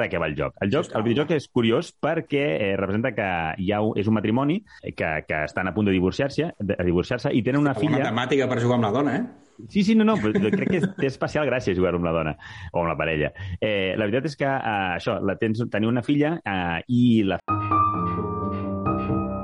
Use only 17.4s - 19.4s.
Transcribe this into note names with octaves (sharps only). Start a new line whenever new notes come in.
G#2 D#6
G#2 D6
F2 D6
G#3
G2
G2
C2 D#6
C2